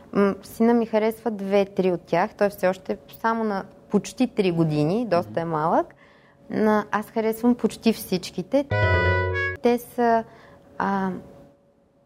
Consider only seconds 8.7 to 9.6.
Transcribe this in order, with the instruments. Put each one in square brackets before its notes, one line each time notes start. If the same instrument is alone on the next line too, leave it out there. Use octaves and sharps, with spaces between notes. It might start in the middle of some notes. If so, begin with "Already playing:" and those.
[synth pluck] G#2 [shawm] B4
[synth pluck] F#2
F2
F#2
[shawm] C#5